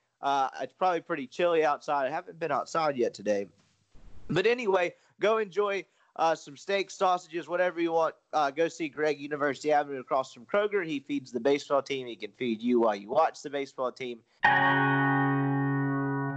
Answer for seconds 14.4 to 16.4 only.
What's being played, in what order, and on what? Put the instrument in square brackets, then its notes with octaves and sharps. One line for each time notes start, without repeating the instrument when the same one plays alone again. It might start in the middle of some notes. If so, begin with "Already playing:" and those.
[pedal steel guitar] C#3 F#4 G5 G#5 A#5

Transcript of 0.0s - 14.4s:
Uh, it's probably pretty chilly outside. I haven't been outside yet today. But anyway, go enjoy uh, some steaks, sausages, whatever you want. Uh, go see Greg University Avenue across from Kroger. He feeds the baseball team. He can feed you while you watch the baseball team.